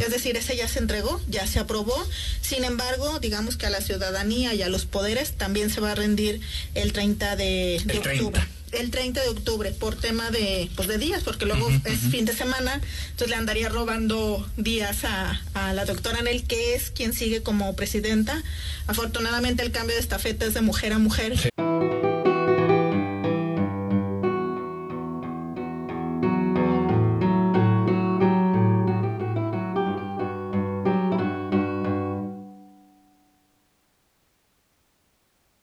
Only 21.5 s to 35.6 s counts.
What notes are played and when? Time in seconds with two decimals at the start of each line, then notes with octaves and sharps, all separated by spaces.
21.58 E3 E4
21.81 F#4
21.91 E3
22.03 G4
22.25 E3 F#4
22.47 F#4
22.58 E3
22.69 G4
22.92 G2
23.24 E3
23.57 G2
23.90 G2
24.23 E2 F#4
24.56 E2
24.90 E2
25.23 E2
25.56 E2 F#4
25.89 E2
26.23 F#3 F#4
26.55 E2
26.89 A2
27.21 F#3
27.54 A2 F#4
27.87 F#3 F#4
28.20 F#3 G4
28.53 A2
28.87 A2 F#4
29.03 G4
29.19 A2 F#4
29.36 E4
29.53 F#3 F#4
29.76 G4
29.86 G2
29.97 G4
30.19 G2 F#4
30.53 G2
30.85 F#3 G4
31.12 E4
31.18 G2 F#4
31.52 G2 F#4
31.84 G2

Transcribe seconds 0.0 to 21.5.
Es decir, ese ya se entregó, ya se aprobó. Sin embargo, digamos que a la ciudadanía y a los poderes también se va a rendir el 30 de, de El 30. El 30 de octubre por tema de pues de días, porque luego es fin de semana, entonces le andaría robando días a, a la doctora Anel, que es quien sigue como presidenta. Afortunadamente el cambio de estafeta es de mujer a mujer, Sí.